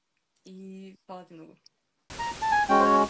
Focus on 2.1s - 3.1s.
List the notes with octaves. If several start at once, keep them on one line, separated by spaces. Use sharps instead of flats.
A#5
A5
G#5
G#3 C#4 F#4 G5
C5
C#5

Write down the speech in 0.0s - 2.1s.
И фала ти многу.